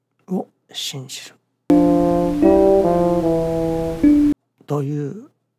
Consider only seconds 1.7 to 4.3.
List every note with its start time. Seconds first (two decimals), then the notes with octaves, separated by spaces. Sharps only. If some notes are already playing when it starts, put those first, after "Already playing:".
Already playing: F3 D4
2.42 G3 E4
2.84 F3
3.23 E3
4.04 D4